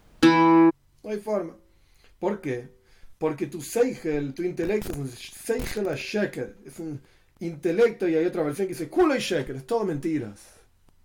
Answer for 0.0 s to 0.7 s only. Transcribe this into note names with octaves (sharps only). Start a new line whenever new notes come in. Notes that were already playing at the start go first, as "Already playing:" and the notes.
E3 E4